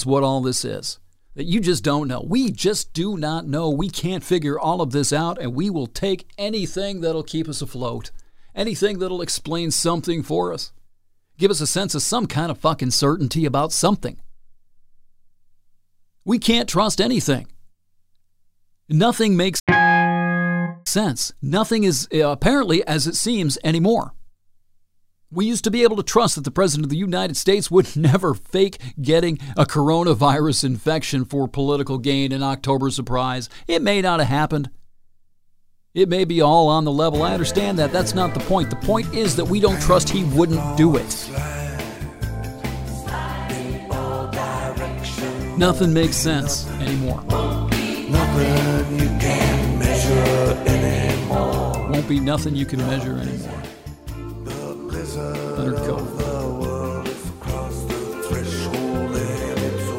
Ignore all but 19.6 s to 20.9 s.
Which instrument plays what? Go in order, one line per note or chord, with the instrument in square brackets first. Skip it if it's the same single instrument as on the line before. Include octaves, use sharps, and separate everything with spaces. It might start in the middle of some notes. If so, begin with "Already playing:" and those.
[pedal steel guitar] F3 G#5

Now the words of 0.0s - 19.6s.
what all this is that you just don't know. We just do not know. We can't figure all of this out, and we will take anything that'll keep us afloat, anything that'll explain something for us, give us a sense of some kind of fucking certainty about something. We can't trust anything. Nothing makes